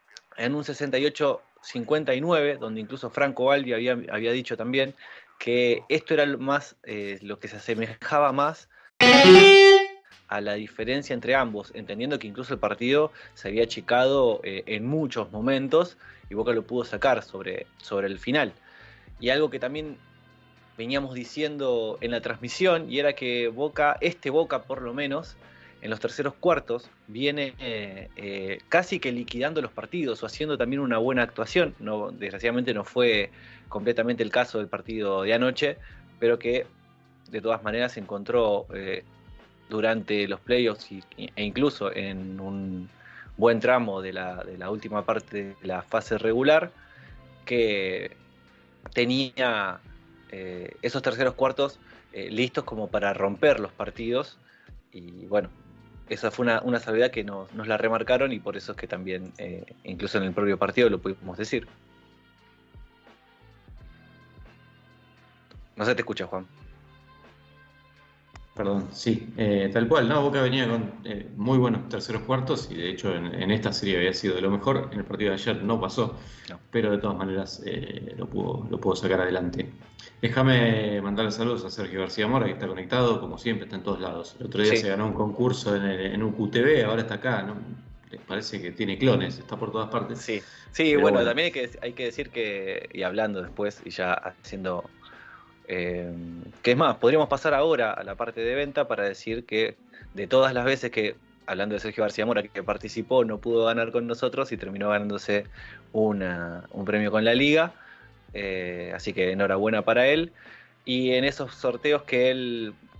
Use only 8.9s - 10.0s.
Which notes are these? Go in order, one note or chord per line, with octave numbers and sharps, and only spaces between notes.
B3
C#4
F#3
G4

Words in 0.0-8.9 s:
en un 68-59, donde incluso Franco Baldi había, había, dicho también que esto era más, eh, lo que se asemejaba más